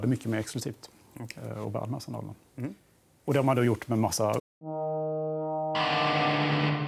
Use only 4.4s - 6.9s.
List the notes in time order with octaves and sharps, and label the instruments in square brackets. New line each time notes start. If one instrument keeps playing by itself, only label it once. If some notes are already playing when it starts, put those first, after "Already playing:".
[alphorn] D#3
[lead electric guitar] C#2 D3